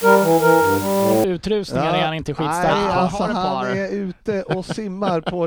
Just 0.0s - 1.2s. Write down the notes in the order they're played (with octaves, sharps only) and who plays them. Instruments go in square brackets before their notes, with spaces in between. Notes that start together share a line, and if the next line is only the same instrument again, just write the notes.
[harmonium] G3 A#4
E3
E3 A#4
G2
G3
A2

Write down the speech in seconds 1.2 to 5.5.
utrustningen är han inte skitstark Nej, på. alltså han är ute och simmar på